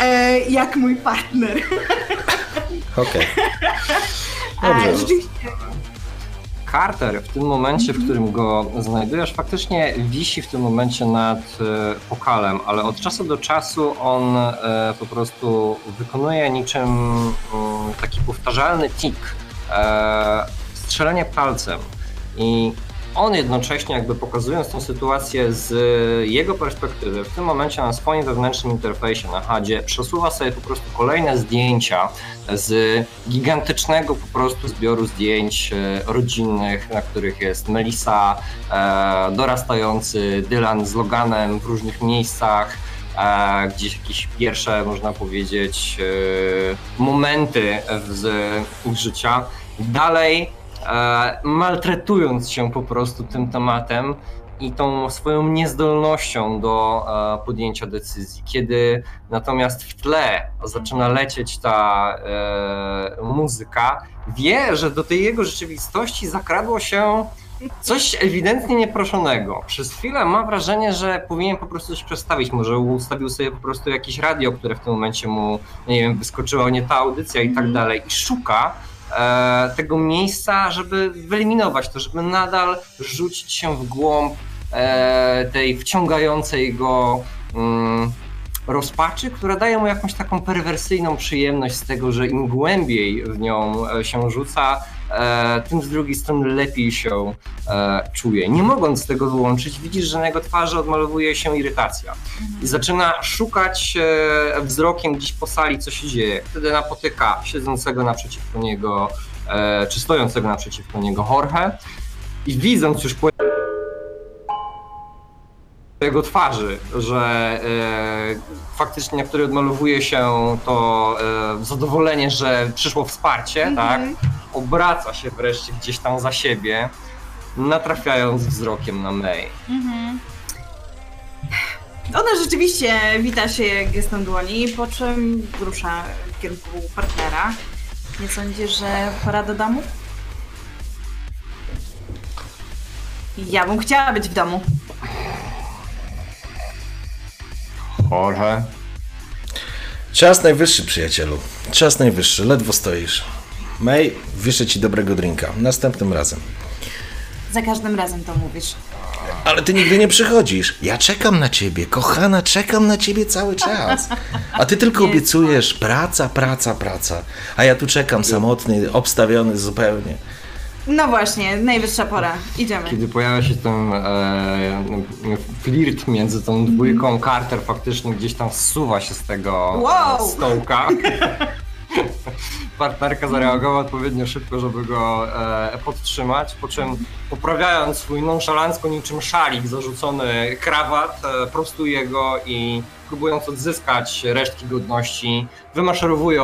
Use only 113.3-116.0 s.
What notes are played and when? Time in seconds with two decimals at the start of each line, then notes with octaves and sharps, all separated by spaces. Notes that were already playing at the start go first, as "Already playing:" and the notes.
113.39 E4 G#4 A4 C5 D5
114.49 G#5 C6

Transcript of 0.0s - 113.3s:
e, jak mój partner. okej. E, Dobrze. rzeczywiście, Carter w tym momencie, w którym go znajdujesz, faktycznie wisi w tym momencie nad e, pokalem, ale od czasu do czasu on e, po prostu wykonuje niczym mm, taki powtarzalny tik, e, strzelenie palcem. I on jednocześnie jakby pokazując tą sytuację z jego perspektywy, w tym momencie na swoim wewnętrznym interfejsie na HUDzie przesuwa sobie po prostu kolejne zdjęcia z gigantycznego po prostu zbioru zdjęć e, rodzinnych, na których jest Melissa, e, dorastający Dylan z Loganem w różnych miejscach, e, gdzieś jakieś pierwsze, można powiedzieć, e, momenty z ich życia. Dalej e, maltretując się po prostu tym tematem i tą swoją niezdolnością do e, podjęcia decyzji. Kiedy natomiast w tle zaczyna lecieć ta e, muzyka, wie, że do tej jego rzeczywistości zakradło się coś ewidentnie nieproszonego. Przez chwilę ma wrażenie, że powinien po prostu coś przestawić. Może ustawił sobie po prostu jakieś radio, które w tym momencie mu, nie wiem, wyskoczyła nie ta audycja i tak dalej. I szuka e, tego miejsca, żeby wyeliminować to, żeby nadal rzucić się w głąb e, tej wciągającej go mm, rozpaczy, która daje mu jakąś taką perwersyjną przyjemność z tego, że im głębiej w nią e, się rzuca, e, tym z drugiej strony lepiej się e, czuje. Nie mogąc tego wyłączyć, widzisz, że na jego twarzy odmalowuje się irytacja. I zaczyna szukać e, wzrokiem gdzieś po sali, co się dzieje. Wtedy napotyka siedzącego naprzeciwko niego, e, czy stojącego naprzeciwko niego Jorge. I widząc już po